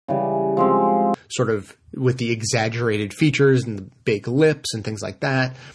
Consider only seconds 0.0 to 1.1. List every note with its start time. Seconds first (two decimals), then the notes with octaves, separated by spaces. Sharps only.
0.08 C#3 E3 G3
0.57 F3 G#3 C4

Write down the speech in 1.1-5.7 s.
sort of with the exaggerated features and the big lips and things like that.